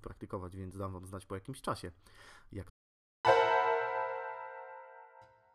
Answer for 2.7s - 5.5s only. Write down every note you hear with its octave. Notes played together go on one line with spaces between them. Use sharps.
A#4 C5 E5 F#5 A5 B5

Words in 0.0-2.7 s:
praktykować, więc dam Wam znać po jakimś czasie, jak